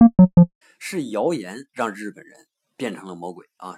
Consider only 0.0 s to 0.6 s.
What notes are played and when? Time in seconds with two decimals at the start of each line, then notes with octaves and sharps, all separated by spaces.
0.01 A#3
0.19 F#3
0.37 F3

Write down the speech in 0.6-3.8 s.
是谣言让日本人。变成了魔鬼啊！